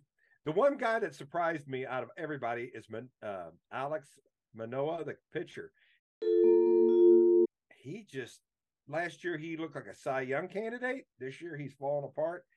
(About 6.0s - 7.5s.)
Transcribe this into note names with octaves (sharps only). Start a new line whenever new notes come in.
F4 A4
A#3
A#3
F4
F4